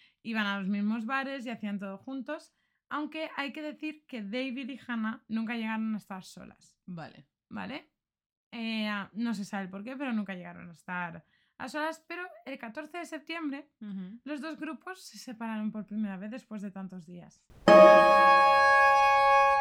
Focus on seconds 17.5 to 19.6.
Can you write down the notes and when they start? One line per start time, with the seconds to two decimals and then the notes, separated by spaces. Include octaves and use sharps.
17.68 C#5 D#5 G#5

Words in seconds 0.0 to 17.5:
iban a los mismos bares y hacían todo juntos, aunque hay que decir que David y Hannah nunca llegaron a estar solas, Vale. ¿vale? Eh, no se sabe el por qué, pero nunca llegaron a estar a solas, pero el 14 de septiembre los dos grupos se separaron por primera vez después de tantos días.